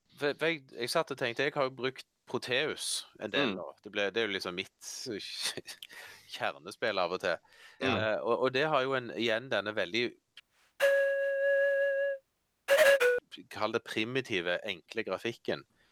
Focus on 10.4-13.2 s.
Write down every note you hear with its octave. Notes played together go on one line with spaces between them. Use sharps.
C#5
C#5
D#5
C#5
B4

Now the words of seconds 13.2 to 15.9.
kall det primitive, enkle grafikken.